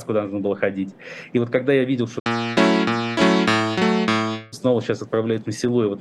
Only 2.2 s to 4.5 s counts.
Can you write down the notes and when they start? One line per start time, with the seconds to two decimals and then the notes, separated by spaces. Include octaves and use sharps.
2.26 A#2
2.57 F#3 A3 C#4 E4
2.87 A#2
3.17 F#3 A3 C#4 E4
3.47 A2
3.77 F#3 A3
4.08 A2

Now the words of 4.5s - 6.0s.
снова сейчас отправляют на село, и вот